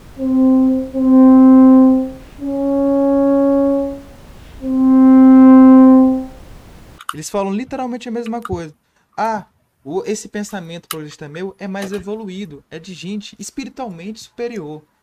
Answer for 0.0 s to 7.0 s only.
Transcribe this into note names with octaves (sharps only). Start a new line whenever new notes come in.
C4
C4
C#4
C4